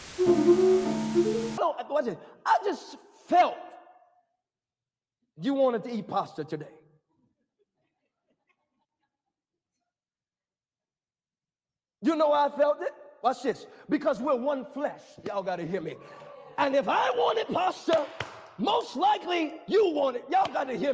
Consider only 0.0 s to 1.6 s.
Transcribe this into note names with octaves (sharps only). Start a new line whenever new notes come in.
F#4
C#2 C#3 A3 F4
D#4
F4
F#4
D#3 A3 D#4
F4
A4
A#4